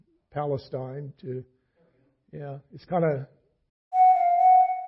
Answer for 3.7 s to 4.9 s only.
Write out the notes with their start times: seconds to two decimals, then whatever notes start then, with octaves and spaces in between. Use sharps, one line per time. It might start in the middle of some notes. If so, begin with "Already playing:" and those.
3.93 F#5
4.14 F5
4.37 F#5